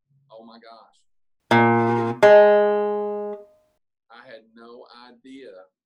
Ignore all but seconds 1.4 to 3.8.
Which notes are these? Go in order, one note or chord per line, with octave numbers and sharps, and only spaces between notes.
A#2
G#3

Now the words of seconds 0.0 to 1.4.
"Oh my gosh,